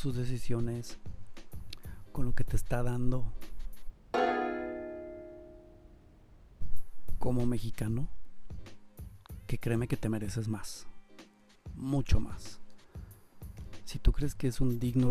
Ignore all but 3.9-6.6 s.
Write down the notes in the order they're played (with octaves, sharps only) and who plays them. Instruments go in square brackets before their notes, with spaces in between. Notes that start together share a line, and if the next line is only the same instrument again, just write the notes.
[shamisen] B3 [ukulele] D#4 A4 F#5 [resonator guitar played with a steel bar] F4 G#4